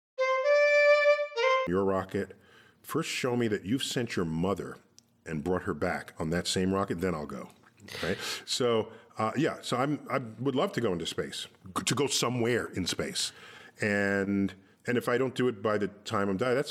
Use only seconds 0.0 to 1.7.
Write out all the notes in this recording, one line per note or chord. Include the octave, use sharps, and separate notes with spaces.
C5
D5
A#4
C5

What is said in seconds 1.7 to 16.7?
your rocket? First, show me that you've sent your mother and brought her back on that same rocket, then I'll go. Right. So, uh, yeah, so I'm, I would love to go into space, to go somewhere in space. And, and if I don't do it by the time I'm dying, that's